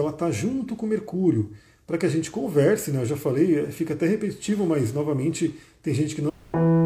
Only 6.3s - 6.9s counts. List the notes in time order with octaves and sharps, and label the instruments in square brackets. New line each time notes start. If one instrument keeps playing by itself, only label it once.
[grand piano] E3